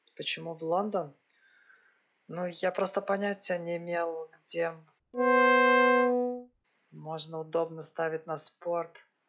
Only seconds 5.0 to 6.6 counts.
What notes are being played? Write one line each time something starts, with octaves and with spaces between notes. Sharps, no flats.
B3 C5